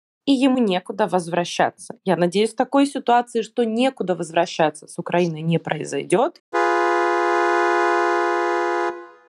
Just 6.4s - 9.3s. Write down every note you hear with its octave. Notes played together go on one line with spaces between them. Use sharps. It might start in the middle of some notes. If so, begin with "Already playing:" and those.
F4 G#4 B4